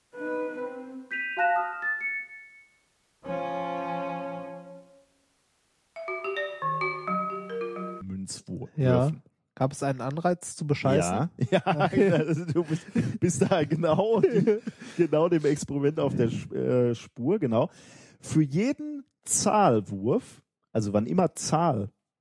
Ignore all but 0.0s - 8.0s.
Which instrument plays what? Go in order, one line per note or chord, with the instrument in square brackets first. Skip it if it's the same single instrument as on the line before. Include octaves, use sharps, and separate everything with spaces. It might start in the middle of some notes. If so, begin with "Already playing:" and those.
[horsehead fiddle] D#4 B4
C4
[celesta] G6 B6 D#7 F7
F#4 F5 A5 F#6 A#6 E7
D#6 F6
A6
C#7
[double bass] F3 C#4
[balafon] E5
F#4
G4
D5
D#3
F#4
F#3
G4
A#4
F4
F#3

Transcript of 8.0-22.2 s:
Münzwürfen. Ja. Gab es einen Anreiz zu bescheißen? Ja, ja also du bist, bist da genau, genau dem Experiment auf der äh, Spur, genau. Für jeden Zahlwurf, also wann immer Zahl